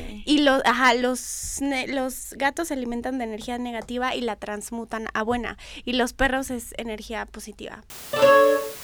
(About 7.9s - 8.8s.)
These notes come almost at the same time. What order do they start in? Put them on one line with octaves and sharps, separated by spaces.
D5 A4 D4 C#5